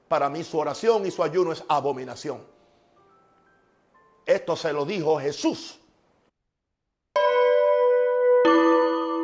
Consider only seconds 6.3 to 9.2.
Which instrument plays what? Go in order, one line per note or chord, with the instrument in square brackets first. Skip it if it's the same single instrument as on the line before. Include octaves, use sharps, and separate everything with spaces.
[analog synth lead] B4 [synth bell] D5
[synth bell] E4 D6